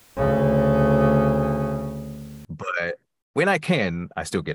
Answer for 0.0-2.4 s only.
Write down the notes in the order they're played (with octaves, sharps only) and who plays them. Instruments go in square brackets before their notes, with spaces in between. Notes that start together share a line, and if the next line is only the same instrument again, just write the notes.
[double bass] D2 C#3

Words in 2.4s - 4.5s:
but when I can, I still get